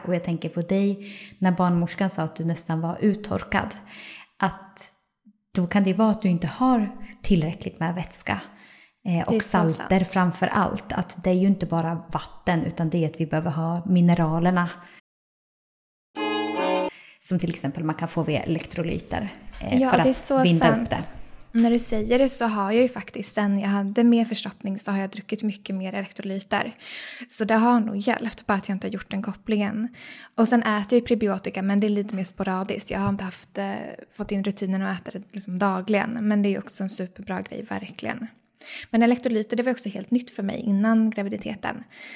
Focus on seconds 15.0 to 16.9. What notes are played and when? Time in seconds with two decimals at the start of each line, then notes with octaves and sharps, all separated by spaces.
16.17 A2 D#4 G#4 C6
16.56 F#3 C#4 D#4 F4 G#4 A5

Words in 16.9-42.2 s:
Som till exempel man kan få via elektrolyter. Eh, ja, för att binda sant. upp det. När du säger det så har jag ju faktiskt sen jag hade mer förstoppning så har jag druckit mycket mer elektrolyter. Så det har nog hjälpt, bara att jag inte har gjort den kopplingen. Och sen äter jag ju prebiotika men det är lite mer sporadiskt. Jag har inte haft, eh, fått in rutinen att äta det liksom dagligen. Men det är också en superbra grej, verkligen. Men elektrolyter det var också helt nytt för mig innan graviditeten.